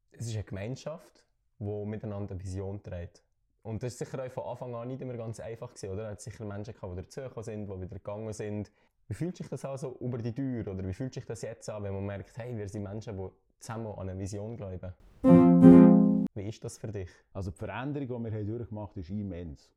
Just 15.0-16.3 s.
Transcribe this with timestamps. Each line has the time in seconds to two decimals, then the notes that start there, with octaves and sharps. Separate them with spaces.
15.24 F3 C4
15.62 F3 G#3 C4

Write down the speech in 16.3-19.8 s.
Wie ist das für dich? Also die Veränderung, die wir durchgemacht haben, ist immens.